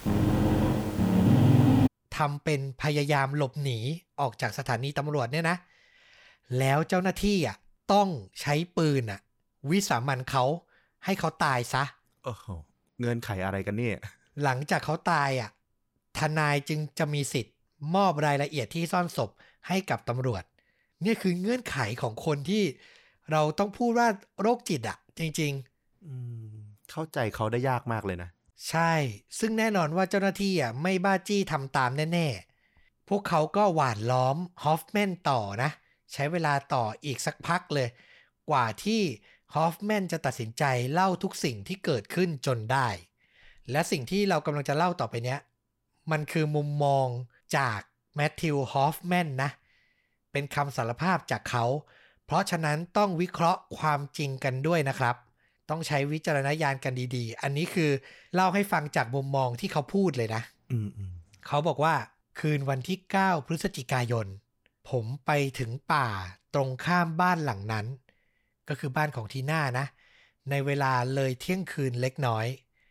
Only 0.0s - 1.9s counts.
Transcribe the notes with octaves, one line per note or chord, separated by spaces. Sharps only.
F1 G#2
F#2 A2
G#2 B2 D3
G#1 C4 C#4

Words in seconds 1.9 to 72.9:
ทำเป็นพยายามหลบหนีออกจากสถานีตำรวจเนี่ยนะแล้วเจ้าหน้าที่อะต้องใช้ปืนอะวิสามันเขาให้เขาตายซะโอ้โหเงินไขอะไรกันเนี่ยหลังจากเขาตายอะทนายจึงจะมีสิทธิ์มอบรายละเอียดที่ซ่อนศพให้กับตำรวจเนี่ยคือเงื่อนไขของคนที่เราต้องพูดว่าโรคจิตอะจริงอืมเข้าใจเขาได้ยากมากเลยนะๆใช่ซึ่งแน่นอนว่าเจ้าหน้าที่อะไม่บ้าจี้ทำตามแน่ๆ พวกเขาก็หว่านล้อมฮอฟแมนต่อนะใช้เวลาต่ออีกสักพักเลยกว่าที่ฮอฟแมนจะตัดสินใจเล่าทุกสิ่งที่เกิดขึ้นจนได้และสิ่งที่เรากำลังจะเล่าต่อไปเนี้ยมันคือมุมมองจากแมทธิวฮอฟแมนนะเป็นคำสารภาพจากเขาเพราะฉะนั้นต้องวิเคราะห์ความจริงกันด้วยนะครับต้องใช้วิจารณญาณกันดีๆ อันนี้คือเล่าให้ฟังจากมุมมองที่เขาพูดเลยนะอืมอืมเขาบอกว่า คืนวันที่ 9 พฤศจิกายน ผมไปถึงป่าตรงข้ามบ้านหลังนั้นก็คือบ้านของทีน่านะในเวลาเลยเที่ยงคืนเล็กน้อย